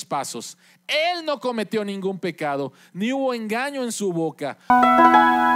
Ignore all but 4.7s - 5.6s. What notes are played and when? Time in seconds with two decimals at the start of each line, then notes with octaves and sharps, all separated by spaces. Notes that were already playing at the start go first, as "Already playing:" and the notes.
Already playing: B3 F#5
4.83 E5
4.98 E4
5.04 F#5
5.14 G#5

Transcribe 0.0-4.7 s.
pasos. Él no cometió ningún pecado, ni hubo engaño en su boca.